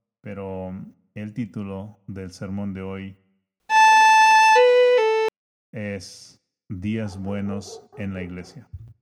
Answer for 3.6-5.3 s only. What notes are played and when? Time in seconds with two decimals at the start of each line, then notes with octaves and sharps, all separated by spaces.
3.72 A5
4.55 B4
4.98 A4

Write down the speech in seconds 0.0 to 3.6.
pero el título del sermón de hoy